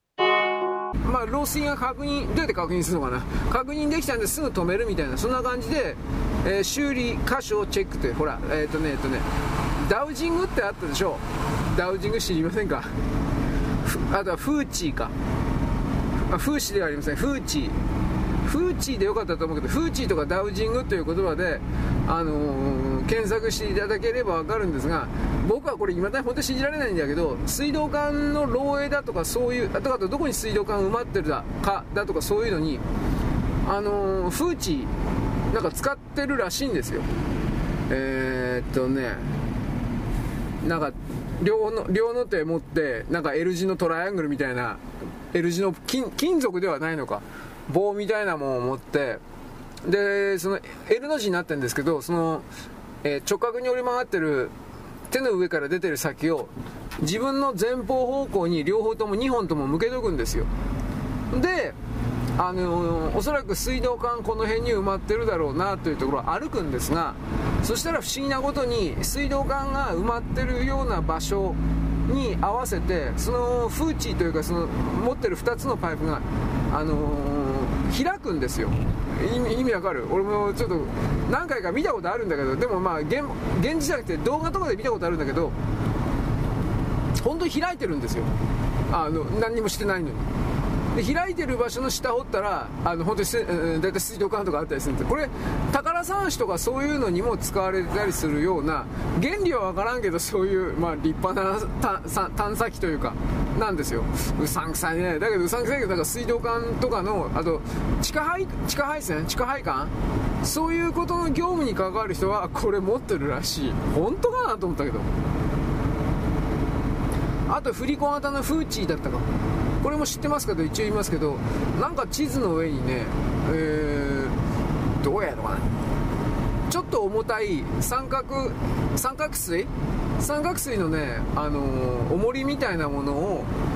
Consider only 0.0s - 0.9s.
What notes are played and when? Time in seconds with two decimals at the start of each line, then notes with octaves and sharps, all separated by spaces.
0.19 G#3 F#4
0.40 G#3
0.61 F#4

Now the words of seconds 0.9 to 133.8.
まあ漏水が確認どうやって確認するのかな。確認できたんですぐ止めるみたいなそんな感じで、えー、修理箇所をチェックというほらえっ、ー、とねえっ、ー、とねダウジングってあったでしょ？ダウジング知りませんか？あとはフーチーか。あフーシではありません。フーチー。フーチーでよかったと思うけどフーチーとかダウジングという言葉で、あのー、検索していただければ分かるんですが僕はこれ未だに本当に信じられないんだけど水道管の漏洩だとかそういうあとあとどこに水道管埋まってるだかだとかそういうのにあのー、風地なんか使ってるらしいんですよ。えー、っとねなんか 両の両の手持ってなんか L 字のトライアングルみたいな L 字の金金属ではないのか。棒みたいなものを持って でその L の字になってるんですけどその えー、直角に折り曲がってる手の上から出てる先を 自分の前方方向に両方とも2本とも向けとくんですよ。であのー、おそらく水道管この辺に埋まってるだろうなというところを歩くんですがそしたら不思議なことに水道管が埋まってるような場所 に合わせてその風地というかその持ってる2つのパイプが、あのー、開くんですよ。意味意味わかる？俺もちょっと何回か見たことあるんだけどでもまあ現現実じゃなくて動画とかで見たことあるんだけど本当に開いてるんですよ。あの何にもしてないのに。で開いてる場所の下掘ったらあの本当にせ、うん、大体水道管とかあったりするんでこれ宝探しとかそういうのにも使われたりするような原理は分からんけどそういう、まあ、立派な探査機というかなんですよ。うさんくさいね。だけどうさんくさいけどなんか水道管とかのあと地下配地下配線？地下配管？そういうことの業務に関わる人はこれ持ってるらしい。本当かなと思ったけど。あと振り子型のフーチーだったか。これも知ってますけど一応言いますけどなんか地図の上にね、えー、どうやろうかな。ちょっと重たい三角三角錐？三角錐のね、あのー、重りみたいなものを